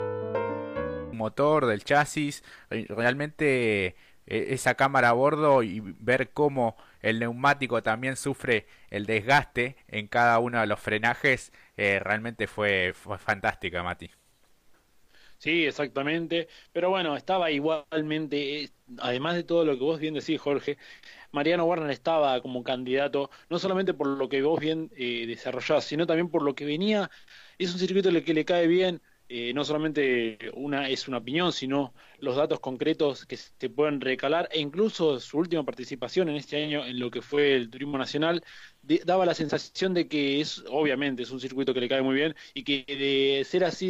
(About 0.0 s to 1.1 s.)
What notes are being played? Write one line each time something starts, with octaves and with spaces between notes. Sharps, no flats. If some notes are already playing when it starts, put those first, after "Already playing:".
Already playing: G#2 A4 B4
A3
A#4 C5
D4
D#2 B4 C#5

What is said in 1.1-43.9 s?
motor, del chasis, realmente esa cámara a bordo y ver cómo el neumático también sufre el desgaste en cada uno de los frenajes, eh, realmente fue, fue fantástica, Mati. Sí, exactamente. Pero bueno, estaba igualmente, eh, además de todo lo que vos bien decís, Jorge, Mariano Warner estaba como candidato, no solamente por lo que vos bien eh, desarrollás, sino también por lo que venía. Es un circuito que le cae bien, eh, no solamente una es una opinión, sino los datos concretos que se pueden recalar e incluso su última participación en este año en lo que fue el turismo nacional daba la sensación de que es obviamente es un circuito que le cae muy bien y que de ser así